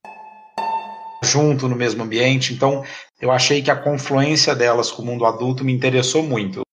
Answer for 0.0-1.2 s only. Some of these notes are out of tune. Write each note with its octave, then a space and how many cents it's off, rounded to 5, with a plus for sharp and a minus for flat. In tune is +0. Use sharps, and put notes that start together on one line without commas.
A5 -25
A5 +25